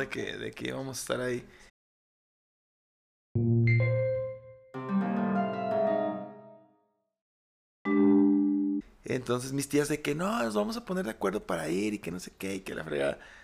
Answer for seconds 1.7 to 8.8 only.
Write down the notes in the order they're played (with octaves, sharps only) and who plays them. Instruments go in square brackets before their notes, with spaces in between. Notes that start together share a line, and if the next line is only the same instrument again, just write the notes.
[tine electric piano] A#2
C7
C5
[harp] C3
G3
D#2
A2
F5
E5
G#2
D#4
[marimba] G#3 D4 G4